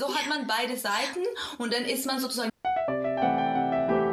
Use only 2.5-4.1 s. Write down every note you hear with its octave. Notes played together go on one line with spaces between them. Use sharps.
F#5
E5
C3 D5
E5
G5
E3 A3 C4 F#5
G5
C3 F#5
E5
E3 A3 C4 G4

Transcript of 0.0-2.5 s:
so hat man beide Seiten und dann ist man sozusagen